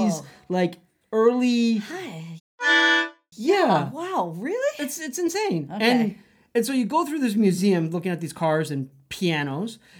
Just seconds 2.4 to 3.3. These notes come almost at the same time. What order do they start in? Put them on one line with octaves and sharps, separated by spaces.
B4 D4 E4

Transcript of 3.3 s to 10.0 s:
yeah Wow, really? it's it's insane Okay. and and so you go through this museum looking at these cars and pianos